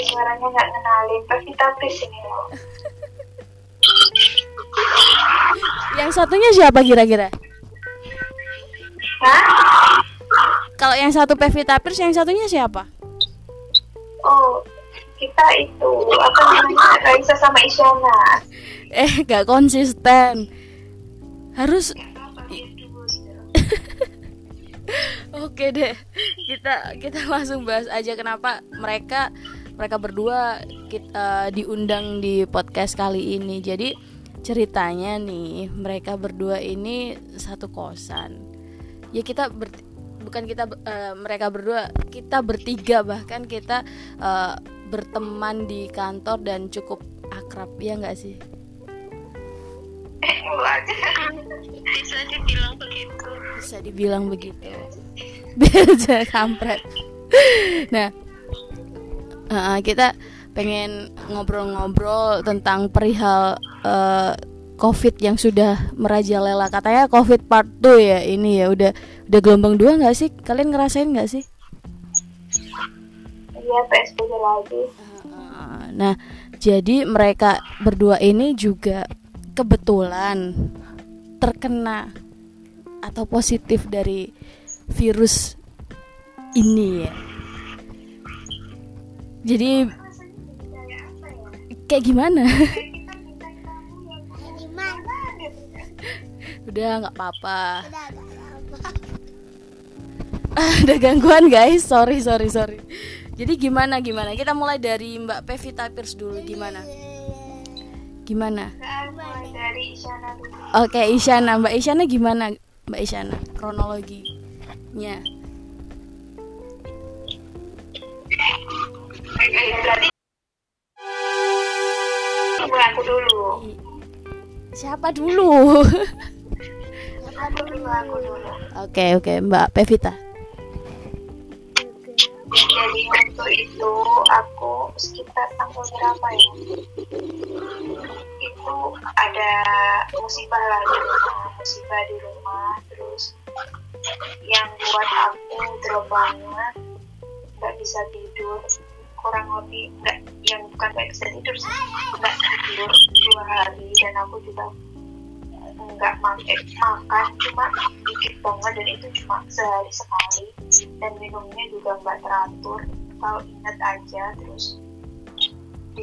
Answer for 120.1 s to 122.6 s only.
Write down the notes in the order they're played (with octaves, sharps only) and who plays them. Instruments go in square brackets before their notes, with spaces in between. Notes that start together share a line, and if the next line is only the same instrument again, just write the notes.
[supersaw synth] G4 B4 G5 G#5